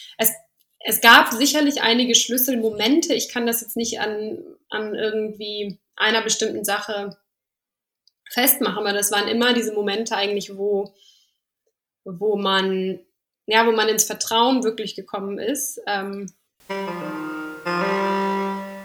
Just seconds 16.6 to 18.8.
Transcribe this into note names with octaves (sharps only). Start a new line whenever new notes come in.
G3
F3
D#3
F3
G3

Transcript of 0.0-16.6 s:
es, es gab sicherlich einige Schlüsselmomente. Ich kann das jetzt nicht an, an irgendwie einer bestimmten Sache festmachen, aber das waren immer diese Momente eigentlich, wo, wo man, ja, wo man ins Vertrauen wirklich gekommen ist ähm,